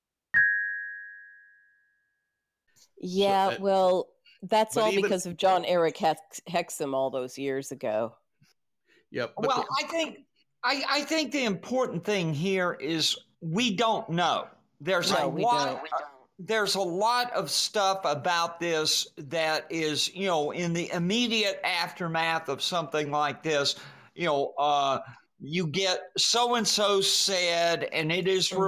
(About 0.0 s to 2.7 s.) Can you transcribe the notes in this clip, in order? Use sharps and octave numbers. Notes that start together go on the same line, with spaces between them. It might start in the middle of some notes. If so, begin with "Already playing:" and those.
G6 G#6 A#6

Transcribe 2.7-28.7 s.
Yeah, that- well, that's all even- because of Jon-Erik Hex- Hexum all those years ago. Yep. well, the- I think I, I think the important thing here is we don't know. There's No, a we lot. don't. There's a lot of stuff about this that is, you know, in the immediate aftermath of something like this. You know, uh, you get so and so said, and it is Mhm.